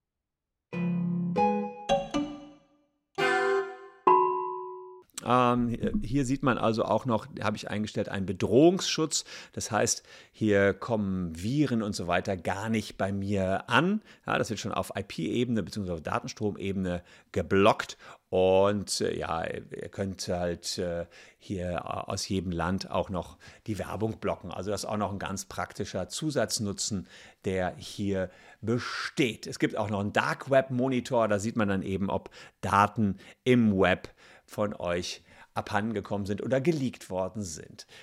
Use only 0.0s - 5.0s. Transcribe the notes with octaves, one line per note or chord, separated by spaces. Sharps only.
C#2 F3 B4
G#3 B4 G#5
C#5 G5
D4
B3 F4 G4
F#4 A5 B5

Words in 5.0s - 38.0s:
Ähm, hier sieht man also auch noch, habe ich eingestellt, einen Bedrohungsschutz. Das heißt, hier kommen Viren und so weiter gar nicht bei mir an. Ja, das wird schon auf IP-Ebene bzw. Datenstromebene geblockt. Und äh, ja, ihr könnt halt äh, hier aus jedem Land auch noch die Werbung blocken. Also das ist auch noch ein ganz praktischer Zusatznutzen, der hier besteht. Es gibt auch noch einen Dark Web Monitor, da sieht man dann eben, ob Daten im Web von euch abhandengekommen sind oder geleakt worden sind.